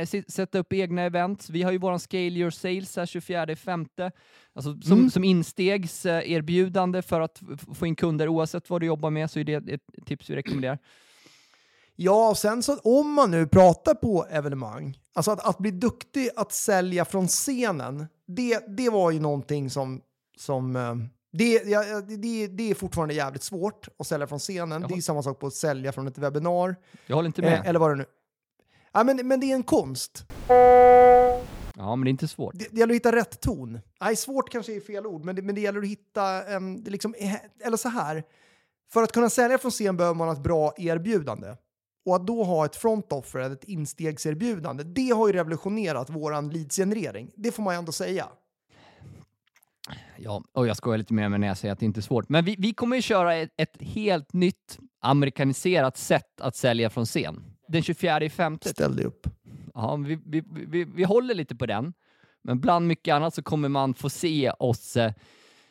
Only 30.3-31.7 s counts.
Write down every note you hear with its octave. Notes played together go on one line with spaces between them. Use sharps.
B3